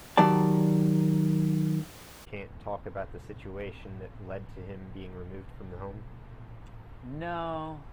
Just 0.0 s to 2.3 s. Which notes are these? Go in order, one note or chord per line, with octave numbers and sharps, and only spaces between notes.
D#3 F#3 G4 D5 A5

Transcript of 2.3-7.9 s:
can't talk about the situation that led to him being removed from the home. No,